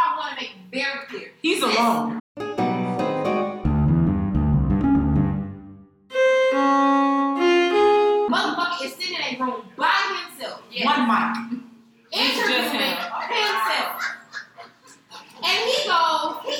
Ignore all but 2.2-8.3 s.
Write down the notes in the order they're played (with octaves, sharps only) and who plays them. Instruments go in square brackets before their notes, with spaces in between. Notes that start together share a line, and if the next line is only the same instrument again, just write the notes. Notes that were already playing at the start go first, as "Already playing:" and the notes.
[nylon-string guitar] D4 G#4
B2 F#3 G3 B3 D#4
D#3 C4 D#4 G#4 B4
G3 G#3 F#4 D5 D#5
[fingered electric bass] D2
E2
G2
D2
C2
G2
C#4
D2
G2
[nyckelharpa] C5
C#4
F4
G#4